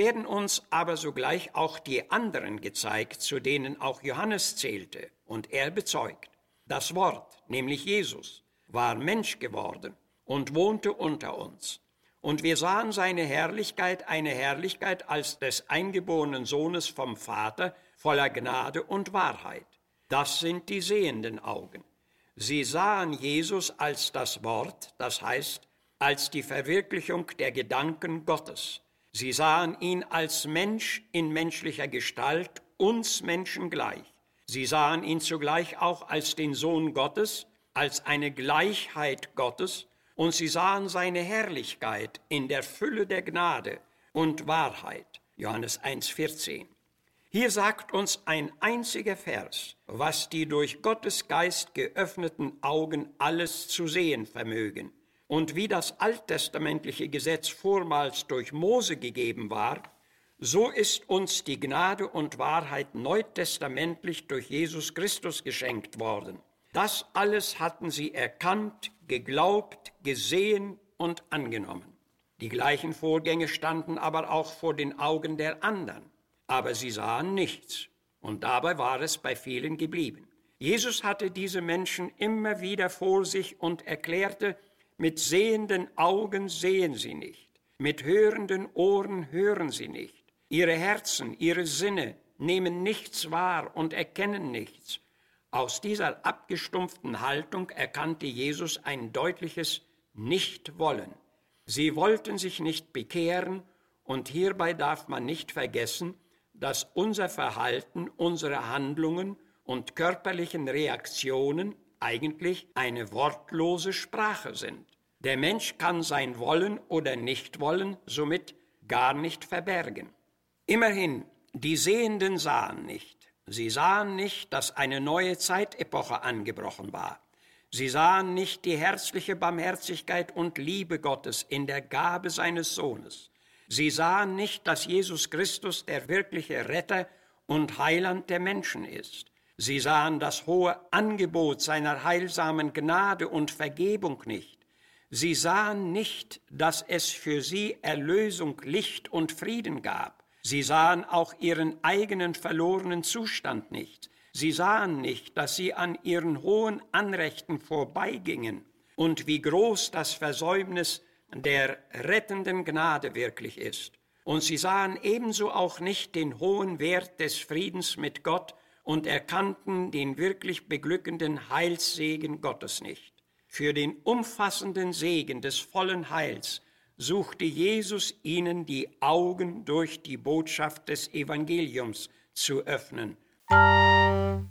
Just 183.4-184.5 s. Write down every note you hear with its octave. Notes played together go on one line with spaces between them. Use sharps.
F#2 G3 A5 A#5 F6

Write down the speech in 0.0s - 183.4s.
werden uns aber sogleich auch die anderen gezeigt, zu denen auch Johannes zählte, und er bezeugt, das Wort, nämlich Jesus, war Mensch geworden und wohnte unter uns. Und wir sahen seine Herrlichkeit, eine Herrlichkeit als des eingeborenen Sohnes vom Vater, voller Gnade und Wahrheit. Das sind die sehenden Augen. Sie sahen Jesus als das Wort, das heißt, als die Verwirklichung der Gedanken Gottes. Sie sahen ihn als Mensch in menschlicher Gestalt, uns Menschen gleich. Sie sahen ihn zugleich auch als den Sohn Gottes, als eine Gleichheit Gottes, und sie sahen seine Herrlichkeit in der Fülle der Gnade und Wahrheit. Johannes 1,14. Hier sagt uns ein einziger Vers, was die durch Gottes Geist geöffneten Augen alles zu sehen vermögen. Und wie das alttestamentliche Gesetz vormals durch Mose gegeben war, so ist uns die Gnade und Wahrheit neutestamentlich durch Jesus Christus geschenkt worden. Das alles hatten sie erkannt, geglaubt, gesehen und angenommen. Die gleichen Vorgänge standen aber auch vor den Augen der anderen, aber sie sahen nichts, und dabei war es bei vielen geblieben. Jesus hatte diese Menschen immer wieder vor sich und erklärte, mit sehenden Augen sehen sie nicht, mit hörenden Ohren hören sie nicht, ihre Herzen, ihre Sinne nehmen nichts wahr und erkennen nichts, aus dieser abgestumpften Haltung erkannte Jesus ein deutliches Nichtwollen. Sie wollten sich nicht bekehren und hierbei darf man nicht vergessen, dass unser Verhalten, unsere Handlungen und körperlichen Reaktionen eigentlich eine wortlose Sprache sind. Der Mensch kann sein Wollen oder Nichtwollen somit gar nicht verbergen. Immerhin, die Sehenden sahen nicht, Sie sahen nicht, dass eine neue Zeitepoche angebrochen war. Sie sahen nicht die herzliche Barmherzigkeit und Liebe Gottes in der Gabe seines Sohnes. Sie sahen nicht, dass Jesus Christus der wirkliche Retter und Heiland der Menschen ist. Sie sahen das hohe Angebot seiner heilsamen Gnade und Vergebung nicht. Sie sahen nicht, dass es für sie Erlösung, Licht und Frieden gab. Sie sahen auch ihren eigenen verlorenen Zustand nicht. Sie sahen nicht, dass sie an ihren hohen Anrechten vorbeigingen und wie groß das Versäumnis der rettenden Gnade wirklich ist. Und sie sahen ebenso auch nicht den hohen Wert des Friedens mit Gott und erkannten den wirklich beglückenden Heilssegen Gottes nicht. Für den umfassenden Segen des vollen Heils suchte Jesus ihnen die Augen durch die Botschaft des Evangeliums zu öffnen.